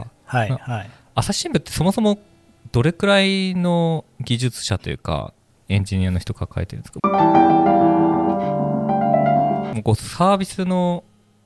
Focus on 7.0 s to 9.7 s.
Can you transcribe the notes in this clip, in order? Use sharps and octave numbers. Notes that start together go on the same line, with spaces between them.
G3 D6
G5
E3 A5
E2 G5
E2 G5
G3 F5
E3
E2
E2
G3
D3
D2
D2
G3 G5
D3 F5
E5
D2
F5
D2
G3